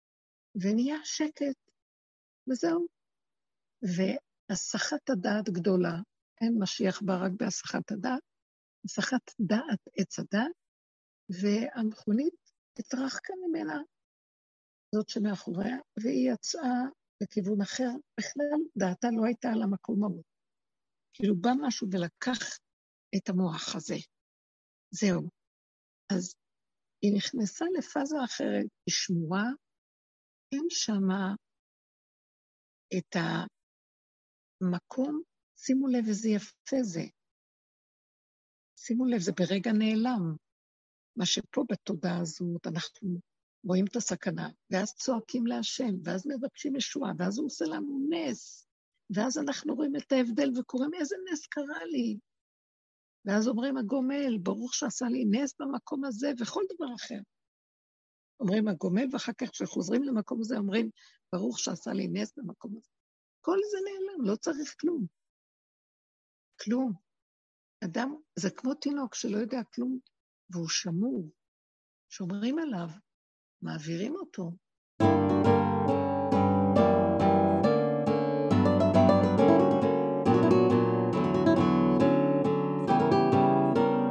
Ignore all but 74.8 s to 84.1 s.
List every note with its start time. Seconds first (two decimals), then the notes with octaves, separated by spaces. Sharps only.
75.00 G2 D3 G3 A#3 D4 E4
75.29 F#4
75.44 G2 D3 G3 A#3 D4 A#4
75.88 G2 D3 G3 C#4
76.32 G2 D3 G3 C#4 B4
76.76 F#2 E3 G3 A#3 D5
77.20 F#2 E3 G3 A#3
77.63 D3 A#3 C#4 D5
78.06 D3 A#3 C#4
78.51 G2 F#3 B3 D4 E5
78.65 D5
78.80 E5
78.93 G2 F#3 B3 D4 E5
79.09 D5
79.23 B4
79.38 D3 G3 A#3 C#4 A#4
79.48 E4
79.59 F#4
79.71 F#4
79.82 D3 G3 A#3 C#4
80.25 A#2 F#3 B3 D4 G4
80.34 F#4
80.43 E4
80.51 F#4
80.70 A#2 F#3 B3 D4
81.13 E2 D3 F#3 E4
81.24 F#4
81.34 F#4
81.46 E4
81.56 E2 D3 F#3 F#4
82.00 D3 F#3 C#4
82.44 D3 F#3 C#4
82.87 C#3 E3 G3 B3 G4
83.00 A#4
83.11 G4
83.32 C#3 E3 G3 B3
83.75 C#3 G3 B3 D4 A#4